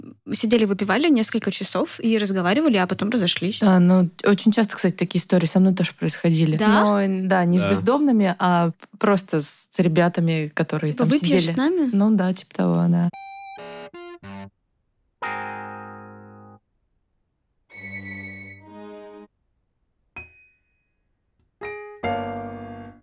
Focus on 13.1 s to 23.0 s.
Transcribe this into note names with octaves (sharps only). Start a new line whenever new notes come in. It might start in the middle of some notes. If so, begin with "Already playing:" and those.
G5
G#4 D5
F4
G2
G#2 C4 F4 F#4 G#4 A#4
G2 B6 C#7
G#3 D#4
D#7
G#4 A#6 D7
G1 A#3 C#5 F5 A5 C7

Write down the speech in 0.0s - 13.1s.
сидели, выпивали несколько часов и разговаривали, а потом разошлись. Да, ну, очень часто, кстати, такие истории со мной тоже происходили. Да? Но, да, не Да. с бездомными, а просто с ребятами, которые Типа, там выпьешь сидели. с нами? Ну да, типа того, да.